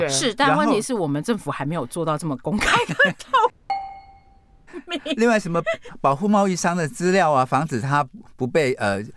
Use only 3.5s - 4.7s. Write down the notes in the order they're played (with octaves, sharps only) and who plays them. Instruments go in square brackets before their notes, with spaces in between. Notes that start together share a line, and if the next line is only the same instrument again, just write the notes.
[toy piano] G5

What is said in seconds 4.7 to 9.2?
明。另外，什么保护贸易商的资料啊，防止它不被呃